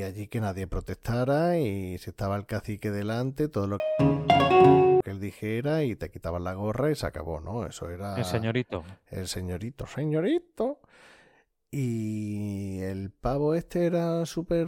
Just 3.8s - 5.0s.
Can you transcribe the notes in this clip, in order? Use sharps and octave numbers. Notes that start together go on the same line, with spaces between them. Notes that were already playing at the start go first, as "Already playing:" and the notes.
Already playing: D#5
D#2 C#3
F2 C#3 F5
C#5
F#4
F2 C#3